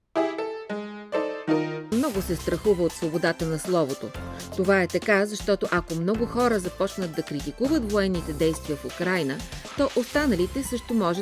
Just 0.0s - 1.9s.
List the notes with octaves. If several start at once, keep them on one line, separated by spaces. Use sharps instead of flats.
E4 G4 G#4 E5
A4
G#3
D#4 A4 C5 D5
D#3 D#4 F4 A#4